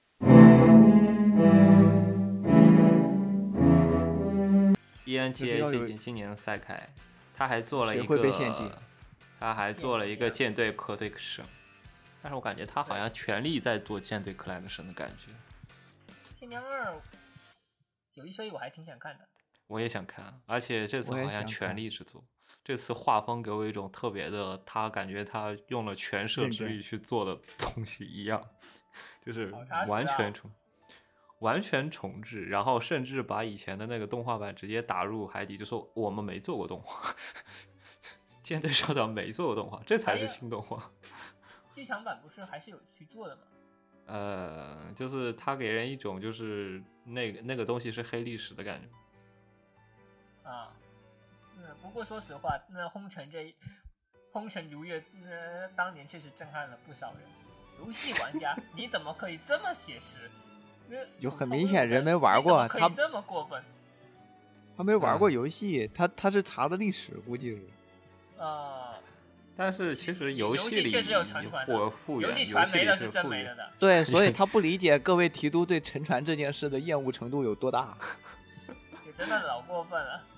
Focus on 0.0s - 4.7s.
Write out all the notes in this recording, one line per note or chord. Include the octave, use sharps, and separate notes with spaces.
D2 C3 E3 A3
G#3
G#2 E3 G3
D2 C#3 E3 G3
E2 C#3 E3
G3